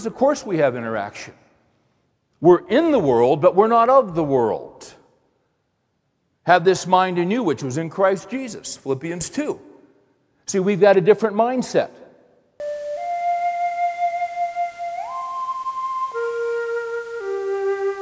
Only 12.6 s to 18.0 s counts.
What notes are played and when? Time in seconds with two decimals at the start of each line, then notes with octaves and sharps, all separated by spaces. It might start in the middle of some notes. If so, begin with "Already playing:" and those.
Already playing: D5
12.97 F5
15.08 C6
16.13 A#4
17.20 G4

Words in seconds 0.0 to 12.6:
Of course, we have interaction. We're in the world, but we're not of the world. Have this mind in you, which was in Christ Jesus. Philippians 2. See, we've got a different mindset.